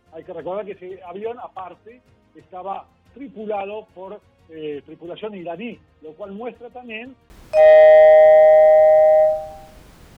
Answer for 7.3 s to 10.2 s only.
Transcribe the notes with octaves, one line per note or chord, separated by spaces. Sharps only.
D#5 G5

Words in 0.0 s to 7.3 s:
Hay que recordar que ese avión, aparte, estaba tripulado por tripulación iraní, lo cual muestra también